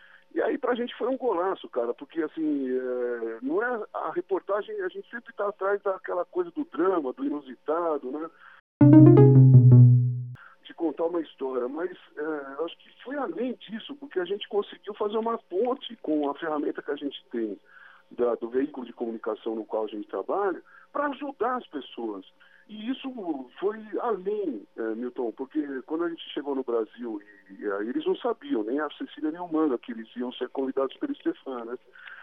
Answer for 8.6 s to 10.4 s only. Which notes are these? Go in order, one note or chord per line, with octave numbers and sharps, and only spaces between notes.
C3 D4
D#4
C3
F4
C3 G#4
C3
B2
B2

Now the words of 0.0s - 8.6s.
E aí pra gente foi um golaço, cara, porque assim, é, não é a reportagem, a gente sempre está atrás daquela coisa do drama, do inusitado, né?